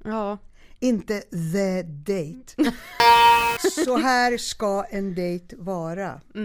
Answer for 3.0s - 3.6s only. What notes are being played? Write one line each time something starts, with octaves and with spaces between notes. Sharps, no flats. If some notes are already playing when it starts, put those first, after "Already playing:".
Already playing: A#3 A#5